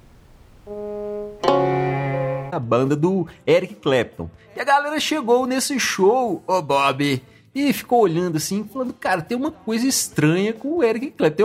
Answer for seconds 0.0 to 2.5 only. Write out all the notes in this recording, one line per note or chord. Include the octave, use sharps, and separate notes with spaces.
G#3
C#3 F3 C#4 F#4
C5